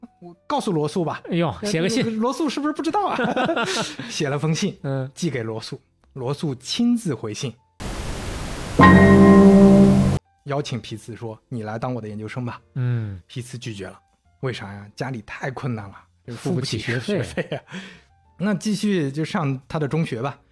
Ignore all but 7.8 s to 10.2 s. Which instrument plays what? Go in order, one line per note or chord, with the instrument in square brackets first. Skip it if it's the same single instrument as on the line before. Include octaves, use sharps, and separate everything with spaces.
[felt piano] F#1 C6 A#6 [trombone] G3